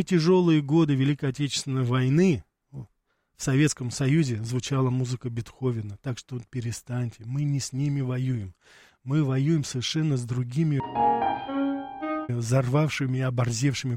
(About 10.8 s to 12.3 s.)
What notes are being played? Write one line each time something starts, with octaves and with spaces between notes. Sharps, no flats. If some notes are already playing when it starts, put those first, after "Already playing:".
Already playing: A#5
A#3 G#5
G5
C#4
D#4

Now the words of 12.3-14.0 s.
взорвавшими и оборзевшими